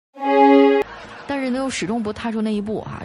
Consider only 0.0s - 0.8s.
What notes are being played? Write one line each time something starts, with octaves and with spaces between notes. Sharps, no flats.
C#4 G#4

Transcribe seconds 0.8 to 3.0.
但是呢，又始终不踏出那一步啊！